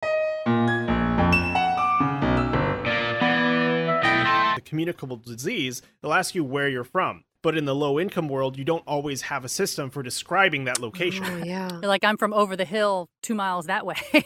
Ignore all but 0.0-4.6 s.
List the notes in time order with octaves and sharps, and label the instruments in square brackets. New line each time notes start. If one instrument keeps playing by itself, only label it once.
[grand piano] D#5
A#2
G#6
A#1
F2
E7
F#5
D6
C#3
B1
E6
G1
[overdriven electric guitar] A#2 A#3 [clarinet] D5
[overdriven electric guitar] E3 [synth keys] B3 [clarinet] D5
[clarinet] E5
[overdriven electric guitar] B1 A3 [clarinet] E4 [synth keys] D#5 G5
[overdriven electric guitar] A3 A4 [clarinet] C6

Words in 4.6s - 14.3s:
a communicable disease they'll ask you where you're from. But in the low income world you don't always have a system for describing that location. Oh, yeah. You're like i'm from over the hill two miles that way.